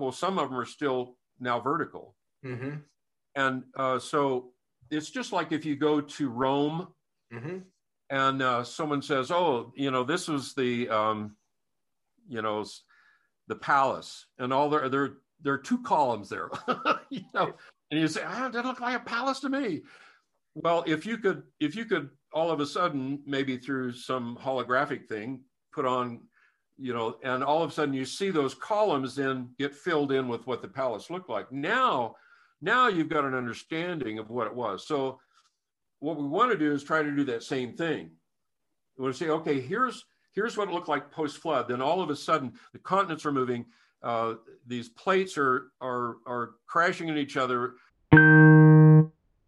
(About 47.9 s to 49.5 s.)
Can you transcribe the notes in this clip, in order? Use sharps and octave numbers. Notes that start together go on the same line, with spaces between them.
D#3 G6